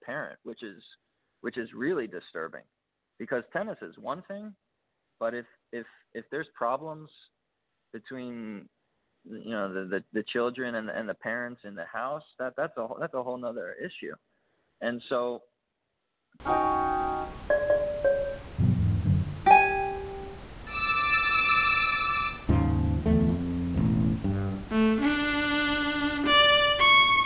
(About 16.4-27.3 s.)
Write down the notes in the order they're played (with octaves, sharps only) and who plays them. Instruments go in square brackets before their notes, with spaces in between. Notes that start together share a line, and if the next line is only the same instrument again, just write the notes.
[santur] C#4 D#4 F#4 G5
[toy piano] D5
D5
C#5
[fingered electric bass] G1 B2 F3 F#3
E2 G#2
F1 F#2 D3
[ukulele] G4 G#5
[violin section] D6 E6 A6
[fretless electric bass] D#2 G#2 C#3 F3
D1 G#1 E2 A3
F2
E1 A1
G2
[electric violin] A3
D4
D5
C#6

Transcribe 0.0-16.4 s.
parent, which is which is really disturbing. Because tennis is one thing, but if if if there's problems between you know the the, the children and the, and the parents in the house, that that's a that's a whole other issue. And so